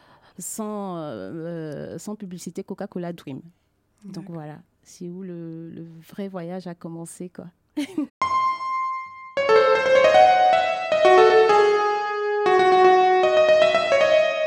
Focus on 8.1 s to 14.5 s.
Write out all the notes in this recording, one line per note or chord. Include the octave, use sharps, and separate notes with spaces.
C6
C#5
A4
C5
C5
C5
C#5
D#5
F#5
E5
D#5
F#4
A4
A4
G#4
F#4
F#4
F#4
F#4
D#5
D#5
D#5
E5
E5
C#5
D#5